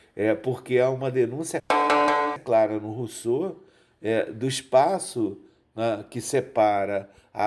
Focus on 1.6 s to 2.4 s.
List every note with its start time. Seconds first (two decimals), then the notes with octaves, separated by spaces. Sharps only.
1.70 D3
1.90 D3
2.08 D3